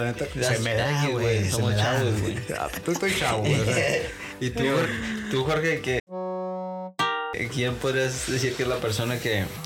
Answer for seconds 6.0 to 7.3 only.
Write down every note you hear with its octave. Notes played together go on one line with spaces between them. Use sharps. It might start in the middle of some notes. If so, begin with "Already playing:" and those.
F#3
G4 A#4